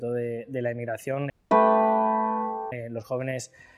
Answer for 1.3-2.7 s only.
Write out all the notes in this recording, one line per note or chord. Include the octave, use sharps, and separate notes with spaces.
A3 G4 B4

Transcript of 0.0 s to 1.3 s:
todo de, la emigración.